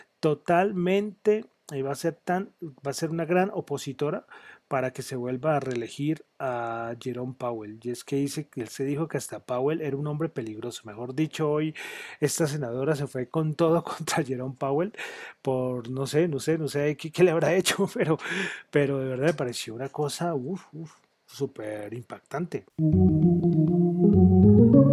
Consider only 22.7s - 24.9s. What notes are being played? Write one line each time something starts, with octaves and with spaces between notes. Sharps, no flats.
D#3
F#2 F#3
D#3
F3
F3
D#3
F3
G#3
F#2 F#3
G#2 G#3
A#2 A#3
C#3 C#4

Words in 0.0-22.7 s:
totalmente y va a ser tan va a ser una gran opositora para que se vuelva a reelegir a Jerome Powell. Y es que dice que él se dijo que hasta Powell era un hombre peligroso. Mejor dicho, hoy esta senadora se fue con todo contra Jerome Powell por no sé, no sé, no sé qué, le habrá hecho, pero, pero de verdad me pareció una cosa, uff, uff, súper impactante.